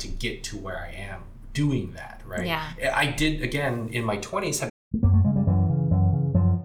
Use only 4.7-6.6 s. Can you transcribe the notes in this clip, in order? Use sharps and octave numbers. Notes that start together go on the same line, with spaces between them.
A3
F#2 A#3
A3
C#3 G#3
G3
F#2 E3
C#3
F#2
C#3
F#2 F3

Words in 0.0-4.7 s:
to get to where I am doing that, right? Yeah. I did again in my 20s had